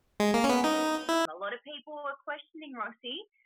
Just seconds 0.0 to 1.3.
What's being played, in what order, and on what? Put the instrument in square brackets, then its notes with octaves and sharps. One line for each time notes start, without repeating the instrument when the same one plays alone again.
[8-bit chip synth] G#3
A#3
C#4
B3
D#4
E4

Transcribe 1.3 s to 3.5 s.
A lot of people were questioning Rossi,